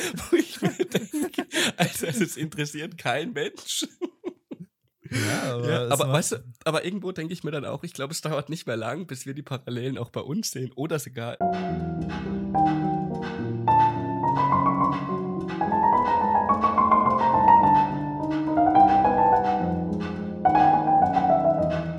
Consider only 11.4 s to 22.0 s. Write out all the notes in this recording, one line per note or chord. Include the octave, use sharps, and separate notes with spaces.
F#3 F5
E2
C2
G3
D#2 G5
F#3
A#3
A#2
D3 A5
F#2
C#3 A#5
B5
F#2 C6
C#6
D3 C6
F#3
E3
G#3 G#5
A5
A#5
B3 B5
A#5
G#3 A5
G#5
A3 C#6
C#6
A3 C6
C6
C3 C6
A#5
C2 A5
A#5
D3 A5
D3
D#4
D#4
F5
F#5
C2 G5
G5
B3 G#5
A5
G3 F#5
F2
G#3
G#3
D#2 F#5
G#5
G5
A#3 G#5
G5
F#2 F#5
F#5
D#3 E5
E5
E2 D#5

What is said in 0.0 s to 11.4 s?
wo ich mir denke, also es interessiert kein Mensch. Ja, aber, ja, aber weißt du, aber irgendwo denke ich mir dann auch, ich glaube, es dauert nicht mehr lang, bis wir die Parallelen auch bei uns sehen oder sogar